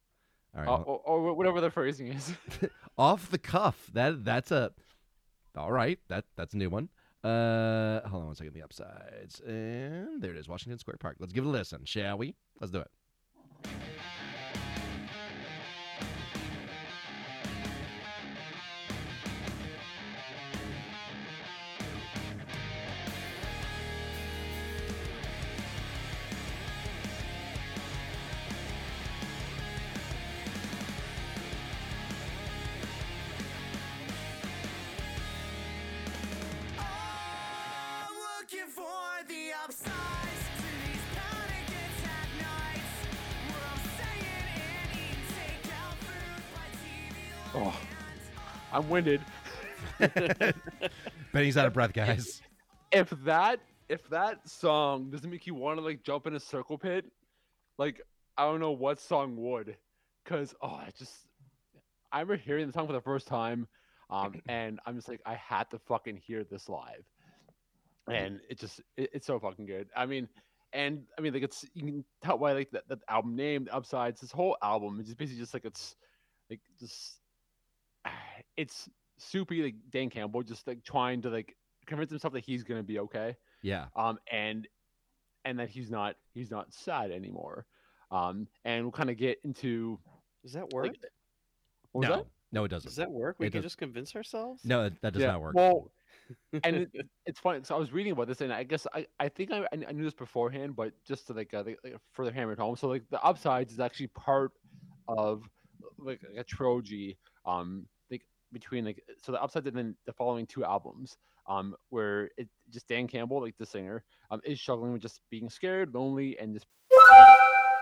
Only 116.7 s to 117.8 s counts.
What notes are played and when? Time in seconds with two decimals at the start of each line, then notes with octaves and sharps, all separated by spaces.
116.92 C5
116.98 E6
117.04 F#6
117.10 G5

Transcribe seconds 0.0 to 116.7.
All right, Uh, or, or whatever the phrasing is. off the cuff. That that's a. All right, that that's a new one. Uh, hold on one second. The upsides, and there it is, Washington Square Park. Let's give it a listen, shall we? Let's do it. I'm winded. Benny's out of breath, guys. if that if that song doesn't make you want to like jump in a circle pit, like I don't know what song would, cause oh I just I remember hearing the song for the first time, um, and I'm just like I had to fucking hear this live, and it just it, it's so fucking good. I mean, and I mean like it's you can tell by like that, that album name, the upsides, this whole album is just basically just like it's like just it's soupy like Dan Campbell just like trying to like convince himself that he's gonna be okay Yeah. um and and that he's not he's not sad anymore um and we'll kind of get into Does that work? like what was no, that? no, it doesn't. doesn't. that work? We It can does- just convince ourselves. No, that, that does Yeah, not work. well and it, it's funny so i was reading about this and i guess i, I think I, I knew this beforehand but just to like, uh, like, like further hammer it home so like the upsides is actually part of like a trilogy um like between like so the upsides and then the following two albums um where it just dan campbell like the singer um is struggling with just being scared lonely and just